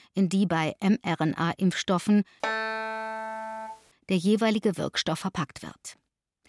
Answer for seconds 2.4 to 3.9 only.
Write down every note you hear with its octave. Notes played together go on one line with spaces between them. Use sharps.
A3